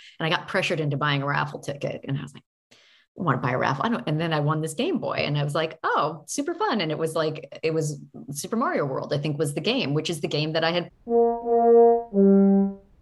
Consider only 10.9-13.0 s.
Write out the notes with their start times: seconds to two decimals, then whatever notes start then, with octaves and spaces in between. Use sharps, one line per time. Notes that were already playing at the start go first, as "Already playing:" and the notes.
11.09 A#3
11.44 A#3
12.14 G3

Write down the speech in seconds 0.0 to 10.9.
and I got pressured into buying a raffle ticket, and I was like, want to buy a raffle. I don't, and then I won this Game Boy and I was like, oh, super fun. And it was like, it was Super Mario World, I think was the game, which is the game that I had